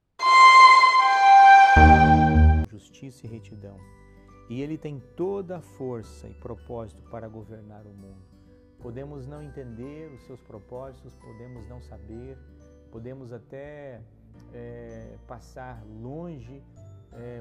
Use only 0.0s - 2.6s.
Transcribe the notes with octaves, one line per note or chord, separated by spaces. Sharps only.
C6
G5
D#2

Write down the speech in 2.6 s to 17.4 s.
justiça e retidão e ele tem toda a força e propósito para governar o mundo. Podemos não entender os seus propósitos, podemos não saber, podemos até é, passar longe é,